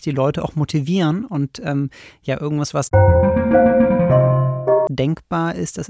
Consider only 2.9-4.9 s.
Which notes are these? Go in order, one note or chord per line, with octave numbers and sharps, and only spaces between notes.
G2 F4 C5 G5 A#5
F2
G3
A#3
A#3 D#4 C5 F5
A#3
A#3
G3
F3
C3 F4 D#5 C6
G4 D#5 A#5